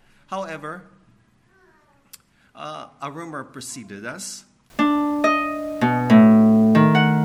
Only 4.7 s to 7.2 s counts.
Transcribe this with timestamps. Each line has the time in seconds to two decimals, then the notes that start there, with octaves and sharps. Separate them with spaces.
4.79 D4
5.24 D#5
5.81 B2
6.10 A2
6.75 D#3
6.95 F#5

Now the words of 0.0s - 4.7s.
However, uh, a rumor preceded us,